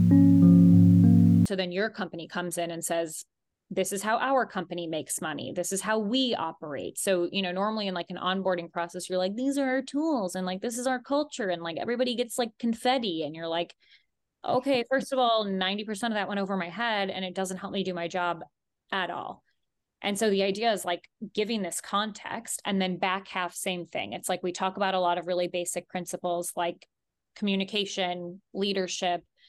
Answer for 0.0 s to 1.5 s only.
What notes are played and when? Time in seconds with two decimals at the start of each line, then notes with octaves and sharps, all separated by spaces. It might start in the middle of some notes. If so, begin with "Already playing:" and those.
Already playing: G#2 F3 A#3
0.11 C#4
0.42 F3
0.73 G#2
1.04 A#3